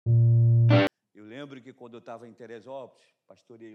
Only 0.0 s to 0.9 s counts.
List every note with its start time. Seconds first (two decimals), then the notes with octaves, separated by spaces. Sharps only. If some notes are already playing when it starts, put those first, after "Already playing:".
0.06 A#2
0.70 G3 D4